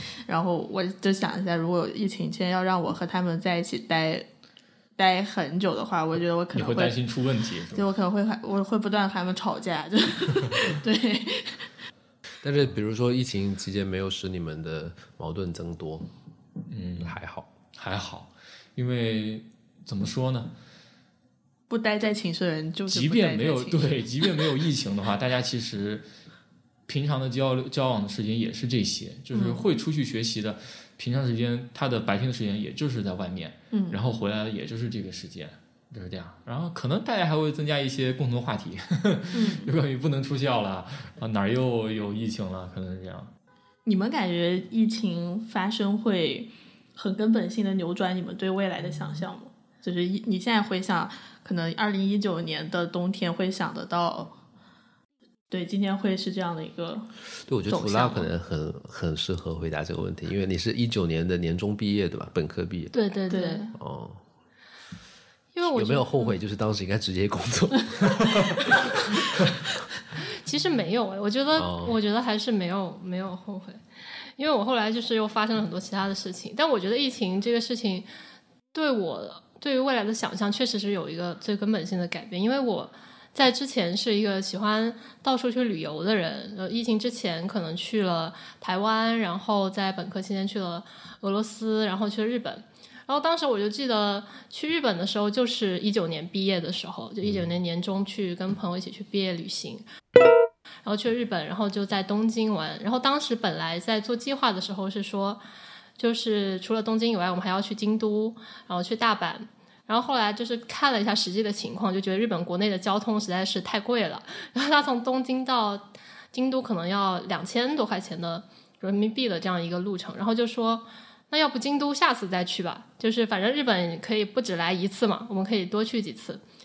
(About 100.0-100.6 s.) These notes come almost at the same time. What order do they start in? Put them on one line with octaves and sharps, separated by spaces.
B4 E5 A#4